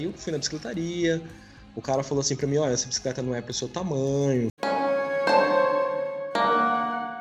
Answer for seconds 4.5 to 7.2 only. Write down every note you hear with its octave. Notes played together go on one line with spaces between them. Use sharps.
C#4 C#5
C5 A5
A#3 F#5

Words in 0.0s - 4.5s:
Aí eu fui na bicicletaria. O cara falou assim pra mim: olha, essa bicicleta não é pro seu tamanho.